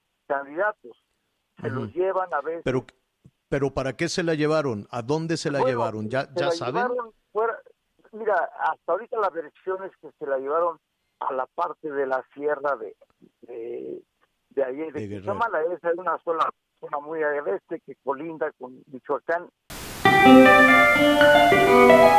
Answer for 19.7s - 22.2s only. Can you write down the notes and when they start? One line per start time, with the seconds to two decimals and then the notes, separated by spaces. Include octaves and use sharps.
20.05 G4
20.26 C4
20.46 D5
20.68 F5
20.96 D4
21.21 F#6
21.35 F5
21.52 G4
21.67 B3
21.90 E5
22.03 G#5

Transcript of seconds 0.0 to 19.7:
candidatos. Se los llevan a veces. Pero, pero ¿para qué se la llevaron? ¿A dónde se la llevaron? ¿Ya, ya saben? Fuera, mira, hasta ahorita la versión es que se la llevaron a la parte de la sierra de, de, de ayer, de, de Quizamala. Esa es una zona, zona muy agreste que colinda con Michoacán